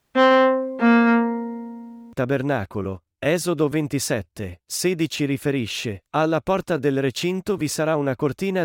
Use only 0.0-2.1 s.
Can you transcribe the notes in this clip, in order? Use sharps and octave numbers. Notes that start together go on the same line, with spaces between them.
C4
A#3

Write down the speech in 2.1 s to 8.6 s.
tabernacolo, Esodo 27, 16 riferisce, alla porta del recinto vi sarà una cortina